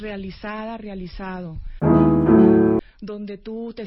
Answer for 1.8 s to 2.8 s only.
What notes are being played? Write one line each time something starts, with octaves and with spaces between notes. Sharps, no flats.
D#2 D#3 G#3 B3 E4
A2 F#3 A3